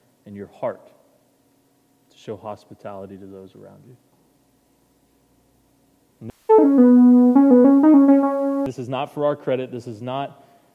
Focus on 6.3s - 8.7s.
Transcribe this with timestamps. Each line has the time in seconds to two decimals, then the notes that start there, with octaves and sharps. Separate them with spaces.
6.49 A4
6.58 D#4
6.63 C#4
6.78 B3
7.35 C#4
7.51 B3
7.64 C#4
7.83 D#4
7.94 C#4
8.08 C#4
8.23 C#4